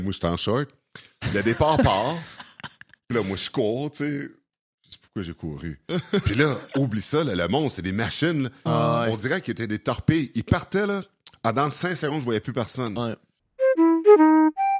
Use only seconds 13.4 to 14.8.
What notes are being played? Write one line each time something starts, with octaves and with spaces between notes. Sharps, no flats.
C5
E4
G#4
D#4
G5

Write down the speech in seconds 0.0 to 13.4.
Moi, je suis en short. Le départ part. Puis là, moi, je cours, tu sais. Pourquoi j'ai couru? Puis là, oublie ça, là, le monde, c'est des machines. là. Ah ouais. On dirait qu'ils étaient des torpilles. Ils partaient, là. À dans 5 secondes, je voyais plus personne. Ouais.